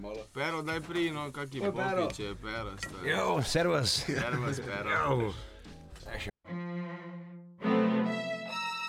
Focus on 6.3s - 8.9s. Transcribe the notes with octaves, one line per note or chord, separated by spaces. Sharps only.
F3
C3 F3 F#3 A3 B3 C4
E5
A#5 E6